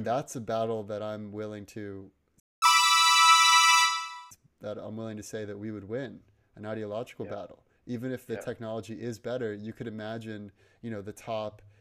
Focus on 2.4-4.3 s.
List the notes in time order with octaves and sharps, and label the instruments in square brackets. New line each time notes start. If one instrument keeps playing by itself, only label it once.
[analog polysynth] B5 D6 E6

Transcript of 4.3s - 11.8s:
that I'm willing to say that we would win an ideological yeah. battle even if the yeah. technology is better you could imagine you know the top